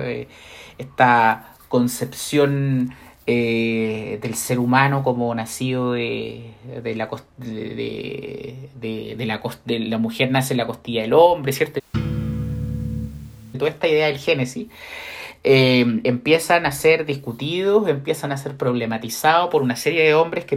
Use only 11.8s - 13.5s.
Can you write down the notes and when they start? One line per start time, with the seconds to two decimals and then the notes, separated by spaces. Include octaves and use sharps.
11.94 D2 A2 C#3 E3